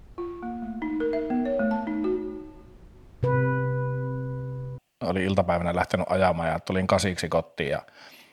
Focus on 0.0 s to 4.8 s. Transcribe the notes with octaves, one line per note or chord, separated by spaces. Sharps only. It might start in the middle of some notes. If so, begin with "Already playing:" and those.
F4
A#3
A3
D#4
A#4
E5
B3
C#5
A3
A5
D#4
F#4
C3 B4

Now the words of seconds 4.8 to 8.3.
oli iltapäivänä lähtenyt ajamaan ja tulin kasiksi kotiin ja